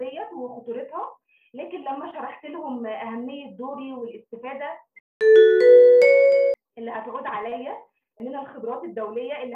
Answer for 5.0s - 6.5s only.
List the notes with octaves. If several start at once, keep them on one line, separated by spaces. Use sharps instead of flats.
A4
F#4
B4
C#5
C#5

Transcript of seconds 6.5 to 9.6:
اللي هتعود عليا من الخبرات الدولية اللي